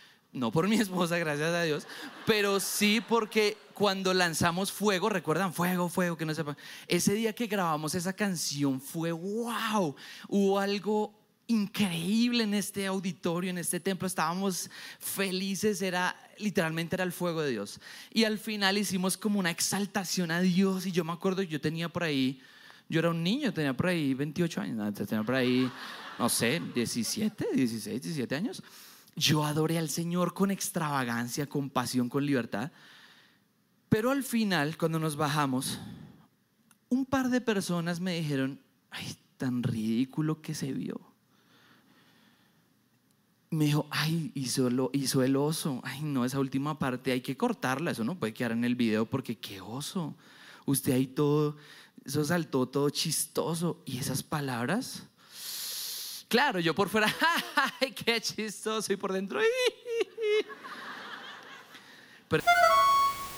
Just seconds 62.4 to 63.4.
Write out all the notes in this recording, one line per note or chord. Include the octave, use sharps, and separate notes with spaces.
F5
F#6
E5
C#6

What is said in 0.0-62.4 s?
no por mi esposa, gracias a Dios, pero sí porque cuando lanzamos fuego, recuerdan, fuego, fuego, que no sepa. Ese día que grabamos esa canción fue wow, hubo algo increíble en este auditorio, en este templo, estábamos felices, era literalmente era el fuego de Dios. Y al final hicimos como una exaltación a Dios. Y yo me acuerdo, yo tenía por ahí, yo era un niño, tenía por ahí 28 años, tenía por ahí, no sé, 17, 16, 17 años. Yo adoré al Señor con extravagancia, con pasión, con libertad. Pero al final, cuando nos bajamos, un par de personas me dijeron, ay, tan ridículo que se vio. Me dijo, ay, hizo, lo, hizo el oso. Ay, no, esa última parte hay que cortarla. Eso no puede quedar en el video porque qué oso. Usted ahí todo, eso saltó todo chistoso. Y esas palabras, Claro, yo por fuera, ¡ay, qué chistoso! Y por dentro, pero